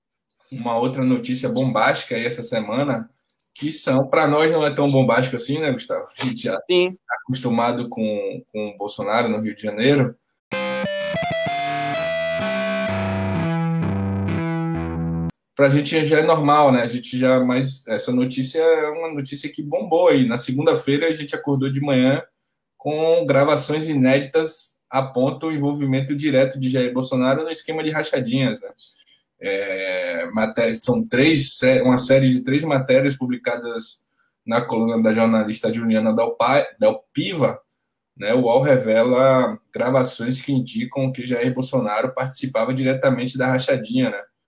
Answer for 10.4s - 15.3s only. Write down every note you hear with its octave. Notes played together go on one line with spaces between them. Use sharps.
G3 C5
D5
E2
E5
F5
E5
D3 F5
E2 E5
G3 E5
G2
E3
G2
E3
E2